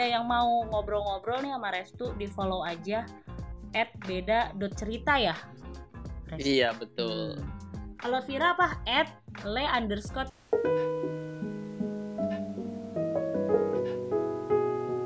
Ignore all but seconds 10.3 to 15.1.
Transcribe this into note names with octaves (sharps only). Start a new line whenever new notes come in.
A#4
D#3 B4
D#3
G#3
G#3
G2 E5
A#3
E3 D#5
C#5
G2 B4
G#4
A#4
B2 B4
E4 G#4
B2 G#4
B2